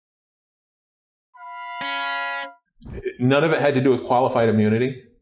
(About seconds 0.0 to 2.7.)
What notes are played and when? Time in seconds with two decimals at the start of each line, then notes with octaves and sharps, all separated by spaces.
1.36 F5 B5
1.82 C#4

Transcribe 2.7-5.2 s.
none of it had to do with qualified immunity.